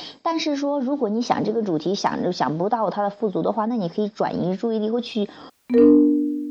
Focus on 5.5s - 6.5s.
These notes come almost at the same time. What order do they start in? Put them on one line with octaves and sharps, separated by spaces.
B3 A#4 D4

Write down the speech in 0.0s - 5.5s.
但是说，如果你想这个主题想着想不到它的富足的话，那你可以转移注意力，或去